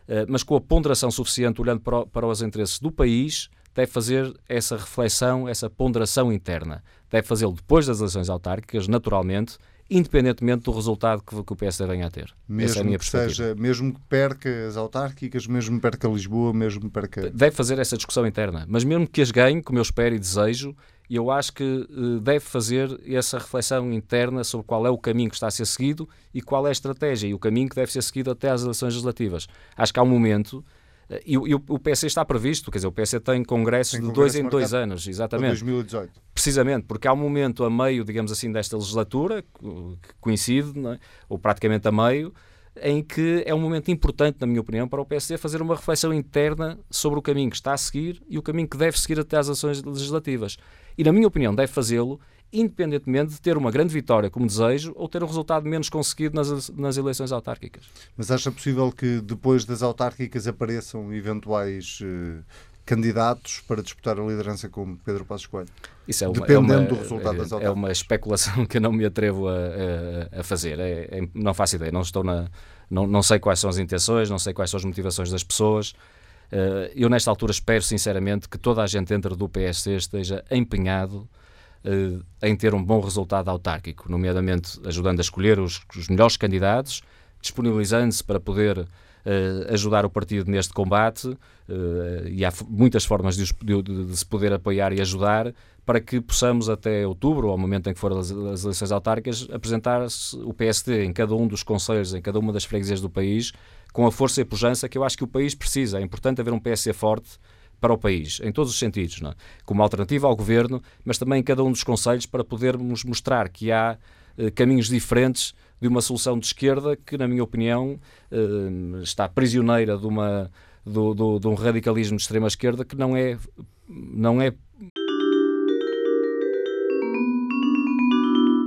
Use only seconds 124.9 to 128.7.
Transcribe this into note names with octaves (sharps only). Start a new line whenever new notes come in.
E4 G4
D4 F#4
E4 G4
E4 G4
F#4 A#4
E4 G4
A#4
E4 G4
D4 F#4
F#4 A#4
G4 B4
F#4 A#4
E4 G4
C#4
A#3
B3
C#4
D4
C#4
B3
B3
D4 F#4
E4
E4
E4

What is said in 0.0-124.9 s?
mas com a ponderação suficiente, olhando para, para os interesses do país, deve fazer essa reflexão, essa ponderação interna. Deve fazê-lo depois das eleições autárquicas, naturalmente, independentemente do resultado que, que o PSD venha a ter. Mesmo Essa é a minha perspectiva. Seja, mesmo que perca as autárquicas, mesmo que perca Lisboa, mesmo que perca... Deve fazer essa discussão interna, mas mesmo que as ganhe, como eu espero e desejo, eu acho que uh, deve fazer essa reflexão interna sobre qual é o caminho que está a ser seguido e qual é a estratégia e o caminho que deve ser seguido até às eleições legislativas. Acho que há um momento eh, e, e, o PC está previsto, quer dizer, o PC tem congressos tem de dois em dois anos, exatamente. 2018. Precisamente, porque há um momento a meio, digamos assim, desta legislatura, que coincide, é? ou praticamente a meio, em que é um momento importante, na minha opinião, para o PSD fazer uma reflexão interna sobre o caminho que está a seguir e o caminho que deve seguir até às ações legislativas. E, na minha opinião, deve fazê-lo independentemente de ter uma grande vitória como desejo ou ter um resultado menos conseguido nas, nas eleições autárquicas. Mas acha possível que depois das autárquicas apareçam eventuais uh, candidatos para disputar a liderança como Pedro Passos Coelho? Isso é uma, Dependendo é uma, do resultado das autárquicas. É uma especulação que eu não me atrevo a, a, a fazer. É, é, não faço ideia, não estou na... Não, não sei quais são as intenções, não sei quais são as motivações das pessoas. Uh, eu, nesta altura, espero sinceramente que toda a gente dentro do PSD esteja empenhado uh, em ter um bom resultado autárquico, nomeadamente ajudando a escolher os, os melhores candidatos, disponibilizando-se para poder uh, ajudar o partido neste combate, uh, e há muitas formas de, de, de, se poder apoiar e ajudar, para que possamos até outubro, ao momento em que forem as, as eleições autárquicas, apresentar o PSD em cada um dos conselhos, em cada uma das freguesias do país, com a força e pujança que eu acho que o país precisa. É importante haver um PSD forte, para o país, em todos os sentidos, é? como alternativa ao governo, mas também em cada um dos conselhos para podermos mostrar que há eh, caminhos diferentes de uma solução de esquerda que, na minha opinião, eh, está prisioneira de, uma, do, do, de um radicalismo de extrema esquerda que não é, não é